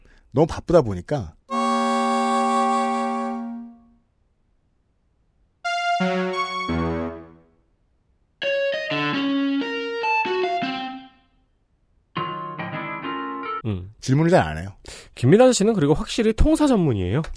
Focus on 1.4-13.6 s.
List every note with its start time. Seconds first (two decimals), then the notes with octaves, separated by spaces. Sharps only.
1.51 A#3 G4 C#5
5.64 F5
6.00 F#3
6.33 C#6
6.68 E2
8.43 C#5
8.74 D#5
8.91 D3
9.14 C#4
9.61 A#4
10.03 A5
10.26 F#4
10.43 F5
10.63 C4
12.17 D#3 F#3 F4
12.59 A2 D3 F3 D#5 G5
12.72 D3 D#3 G#3 C4 D4 E4
13.02 A3 C#4 F4 G4 A#4
13.43 A4 A#4